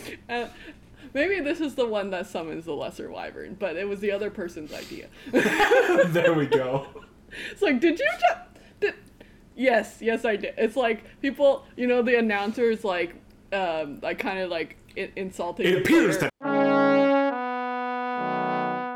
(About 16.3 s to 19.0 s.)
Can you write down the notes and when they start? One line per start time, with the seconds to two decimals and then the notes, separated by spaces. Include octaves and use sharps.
16.43 D#3 G#3 C#4
17.30 B3
18.17 D#3 F#3 A3